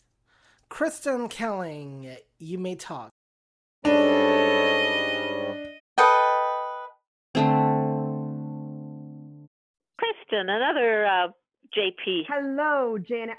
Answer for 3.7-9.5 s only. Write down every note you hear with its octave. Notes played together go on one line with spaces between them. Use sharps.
G#2 G3 C#4 D4 A4 C#5 D#5
A4 B4 D#5 G5
D3 A3 C4